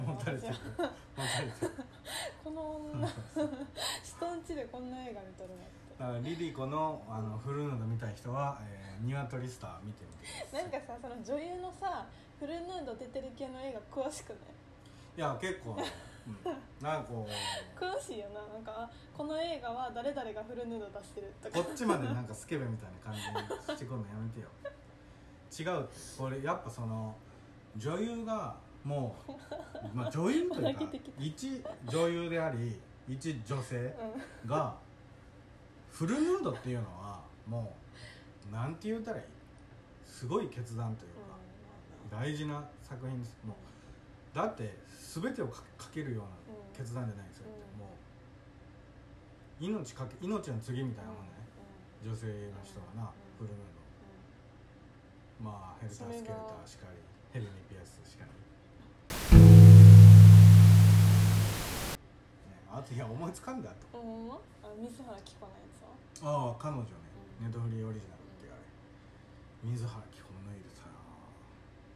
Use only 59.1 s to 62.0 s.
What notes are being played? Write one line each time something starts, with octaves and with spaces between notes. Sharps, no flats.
G#2 E3